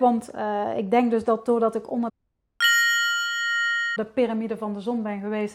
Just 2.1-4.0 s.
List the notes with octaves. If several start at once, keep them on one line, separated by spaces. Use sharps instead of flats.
F6 A#6 F#7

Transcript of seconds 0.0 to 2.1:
want eh, ik denk dus dat doordat ik onder